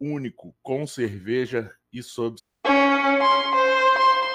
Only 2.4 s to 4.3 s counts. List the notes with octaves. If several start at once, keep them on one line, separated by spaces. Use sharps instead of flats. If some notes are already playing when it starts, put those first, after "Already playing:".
C#4
C6
C5
C6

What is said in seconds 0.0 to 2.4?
único com cerveja e sob